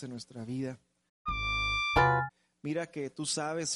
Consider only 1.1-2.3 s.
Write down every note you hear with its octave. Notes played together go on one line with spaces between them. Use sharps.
G#1 D6
E2 C3 F#3 F4 B4 G#5 F6 A6